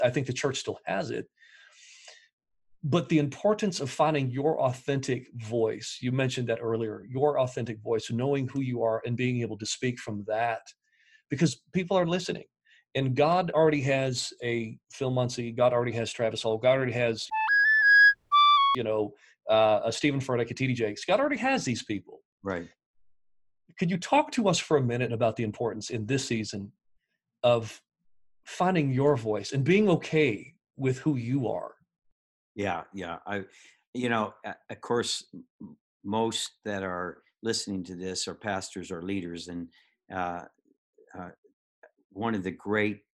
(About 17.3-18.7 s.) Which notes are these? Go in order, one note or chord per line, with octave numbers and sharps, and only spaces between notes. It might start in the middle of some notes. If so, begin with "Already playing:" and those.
A5
G#6
A6
G#6
D6
C#6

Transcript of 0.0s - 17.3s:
I think the church still has it, but the importance of finding your authentic voice. You mentioned that earlier. Your authentic voice, knowing who you are, and being able to speak from that, because people are listening and God already has a Phil Munsey, God already has Travis Hall, God already has,